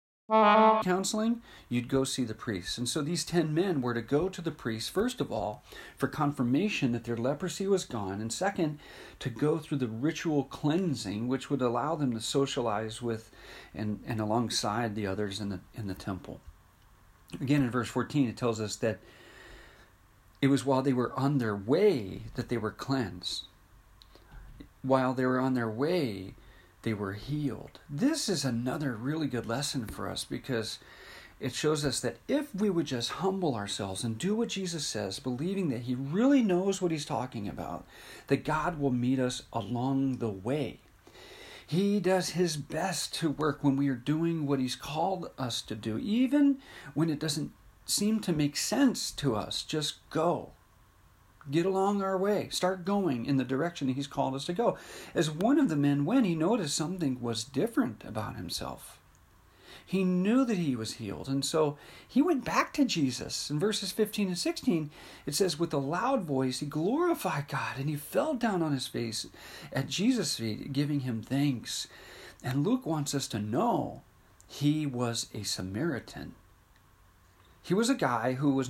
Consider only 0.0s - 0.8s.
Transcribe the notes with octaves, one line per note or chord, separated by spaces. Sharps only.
A3
G#3
A3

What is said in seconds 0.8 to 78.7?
counseling, you'd go see the priest. And so these 10 men were to go to the priest, first of all, for confirmation that their leprosy was gone, and second, to go through the ritual cleansing, which would allow them to socialize with and, and alongside the others in the, in the temple. Again, in verse 14, it tells us that it was while they were on their way that they were cleansed. While they were on their way, they were healed. This is another really good lesson for us because it shows us that if we would just humble ourselves and do what Jesus says, believing that He really knows what He's talking about, that God will meet us along the way. He does His best to work when we are doing what He's called us to do, even when it doesn't seem to make sense to us. Just go. Get along our way. Start going in the direction He's called us to go. As one of the men went, he noticed something was different about himself. He knew that he was healed, and so he went back to Jesus. In verses 15 and 16, it says, With a loud voice, he glorified God, and he fell down on his face at Jesus' feet, giving him thanks. And Luke wants us to know he was a Samaritan. He was a guy who was